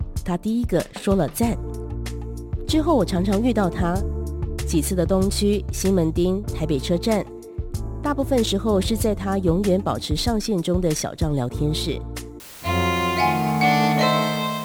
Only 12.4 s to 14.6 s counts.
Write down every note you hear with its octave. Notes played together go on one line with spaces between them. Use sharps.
F2 F#3 F4
D#3 A3 E5 F#5 G#5
D4 F#5
C5 D#5 E5 E6